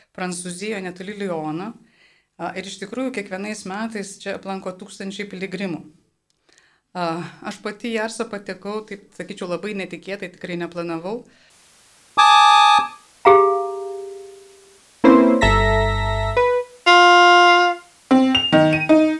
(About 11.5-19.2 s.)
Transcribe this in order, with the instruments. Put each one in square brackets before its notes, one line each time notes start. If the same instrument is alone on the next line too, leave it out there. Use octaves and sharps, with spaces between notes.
[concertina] G#5 A5 D6 D#6
[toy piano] G4 G#4 F5 A#5
[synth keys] A#3 C4 C#4 E4 B4 C5
G1 A4 E5 A#5 A#6 B6
B4
[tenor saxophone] F4
[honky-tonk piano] C4
F7
D#3
D#7
D#4